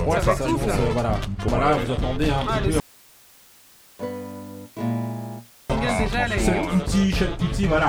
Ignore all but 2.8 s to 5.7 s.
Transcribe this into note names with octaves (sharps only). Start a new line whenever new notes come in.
G2 B3 B4
A#2 G#3 E4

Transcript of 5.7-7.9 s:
hein, Seul voilà.